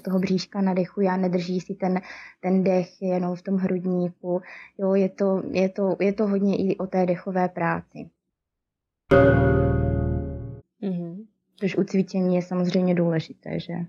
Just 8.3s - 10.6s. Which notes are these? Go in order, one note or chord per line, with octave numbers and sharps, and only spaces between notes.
D#1 A#2 C#3 F3 G4 C5 C#5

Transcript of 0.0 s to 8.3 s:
toho bříška nadechuje a nedrží si ten, ten dech jenom v tom hrudníku. Jo, je to, je to, je to hodně i o té dechové práci.